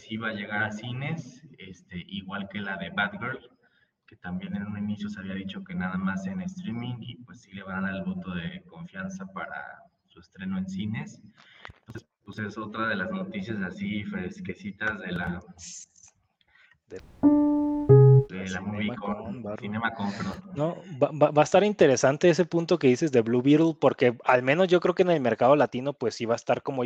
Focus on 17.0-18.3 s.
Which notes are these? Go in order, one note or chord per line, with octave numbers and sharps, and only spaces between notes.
D4
C3 G#4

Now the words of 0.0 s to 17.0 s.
sí va a llegar a cines, este, igual que la de Batgirl que también en un inicio se había dicho que nada más en streaming y pues sí le van a dar el voto de confianza para su estreno en cines. Entonces, pues es otra de las noticias así fresquecitas de la de